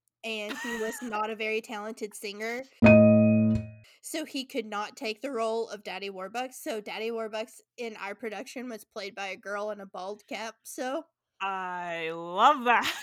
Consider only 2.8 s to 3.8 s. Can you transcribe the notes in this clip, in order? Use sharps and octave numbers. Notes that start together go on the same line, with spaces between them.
A2 D#5 D#7